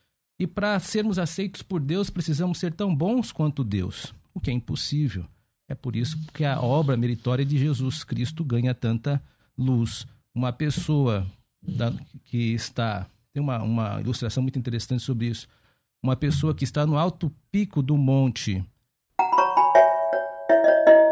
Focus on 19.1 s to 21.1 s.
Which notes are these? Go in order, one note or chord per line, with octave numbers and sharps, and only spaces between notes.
F#5 A#5
B5
C#5 A#5 C#6
G#5 B5
C#5 E5 G#5
C#5
E4 C#5 E5
D#5
C#5
E4 D#5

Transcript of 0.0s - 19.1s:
E para sermos aceitos por Deus, precisamos ser tão bons quanto Deus, o que é impossível. É por isso que a obra meritória de Jesus Cristo ganha tanta luz. Uma pessoa da, que está. Tem uma, uma ilustração muito interessante sobre isso. Uma pessoa que está no alto pico do monte